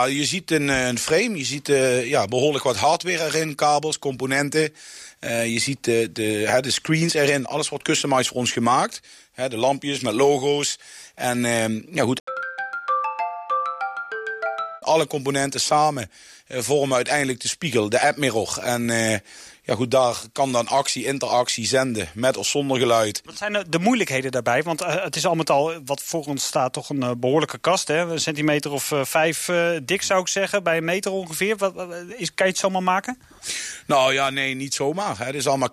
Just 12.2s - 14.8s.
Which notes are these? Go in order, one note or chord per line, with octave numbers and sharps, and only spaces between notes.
C5 E6
F6
G6
G5 G6
F6
C5 D6
A5
F5 A5
C5 D6
E6
G5 F6
F6
A4 G6
G6
E5 G5 F6
E6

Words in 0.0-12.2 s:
je ziet een, eh, een frame, je ziet eh, ja, behoorlijk wat hardware erin, kabels, componenten. Eh, je ziet de, de, de screens erin, alles wordt customized voor ons gemaakt. De lampjes met logo's. En ehm, ja, goed,